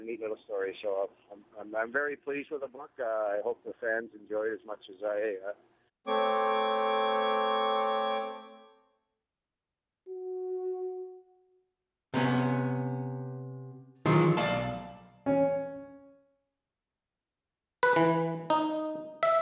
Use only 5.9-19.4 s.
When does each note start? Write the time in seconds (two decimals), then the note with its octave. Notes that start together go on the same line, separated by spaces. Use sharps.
6.07 A3 C4 C#5 C#6 D6
10.09 F#4
12.14 C3 B3 C#4
14.06 D#3 E3 F#3 G#3 F4
14.37 B1 D5 F5 A5
15.26 C#4
17.83 B4
17.96 E3
18.50 D#4
19.23 E5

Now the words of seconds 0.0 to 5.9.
neat little story. So I'm, I'm I'm very pleased with the book. Uh, I hope the fans enjoy it as much as I uh,